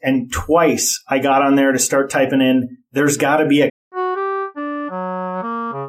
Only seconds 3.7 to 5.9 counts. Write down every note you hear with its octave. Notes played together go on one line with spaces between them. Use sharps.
F#4
G4
D4
F#3
A#3
C#3